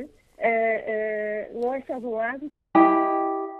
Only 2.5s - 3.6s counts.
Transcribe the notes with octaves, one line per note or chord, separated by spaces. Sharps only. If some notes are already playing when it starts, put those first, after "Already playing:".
E4 G4 D#5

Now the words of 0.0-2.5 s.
uh, uh, não é só do lado